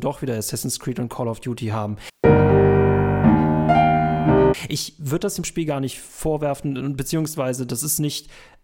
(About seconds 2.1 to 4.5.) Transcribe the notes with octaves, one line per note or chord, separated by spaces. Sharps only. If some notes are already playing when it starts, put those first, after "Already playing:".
G1 G2 D#3 A#4
G4
G4
D#2 D#3
F5
G5
C2 C3 D#3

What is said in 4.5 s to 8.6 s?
Ich würde das dem Spiel gar nicht vorwerfen, beziehungsweise das ist nicht